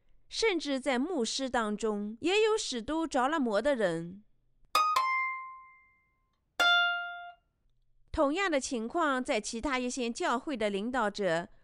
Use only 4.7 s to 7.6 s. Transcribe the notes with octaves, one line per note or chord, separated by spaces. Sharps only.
D#6
C6
F5